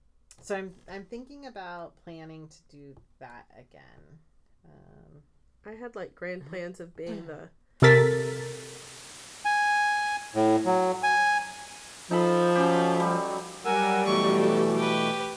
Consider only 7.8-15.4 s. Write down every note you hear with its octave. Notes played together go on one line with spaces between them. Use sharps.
C3 A4 A#4 A6 B6
G#5
A2
F#3
G#5
F3 D#4 A4 B5
F#3 C#4 G4
F#3 G3
F#3 G3 A#4 F#5 G#5 E6
B2 E3 A3 C#6
A4
G4 B4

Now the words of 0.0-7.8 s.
so I'm I'm thinking about planning to do that again. Um, I had like grand plans of being the